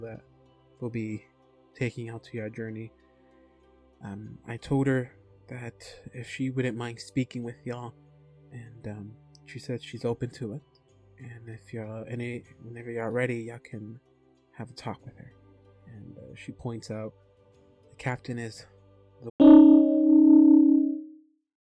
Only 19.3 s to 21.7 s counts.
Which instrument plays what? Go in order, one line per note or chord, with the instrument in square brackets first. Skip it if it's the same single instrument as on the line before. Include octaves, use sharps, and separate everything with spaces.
[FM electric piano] C#4 D#4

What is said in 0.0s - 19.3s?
that will be taking out to your journey." Um, I told her that if she wouldn't mind speaking with y'all, and um, she said she's open to it. And if you're any, whenever you're ready, y'all can have a talk with her. And uh, she points out the captain is the